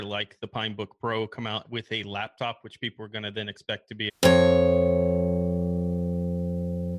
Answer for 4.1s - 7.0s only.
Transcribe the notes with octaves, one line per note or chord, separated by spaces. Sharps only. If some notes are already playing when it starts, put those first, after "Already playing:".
F2 C#5